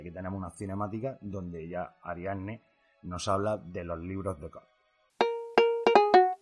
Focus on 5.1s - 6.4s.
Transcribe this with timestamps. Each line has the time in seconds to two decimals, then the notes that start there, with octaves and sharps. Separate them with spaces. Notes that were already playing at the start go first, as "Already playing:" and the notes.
5.21 A#4
5.58 A#4
5.87 A#4
5.95 G#4
6.14 F#4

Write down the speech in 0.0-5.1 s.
aquí tenemos una cinemática donde ya Ariadne nos habla de los libros de Cobb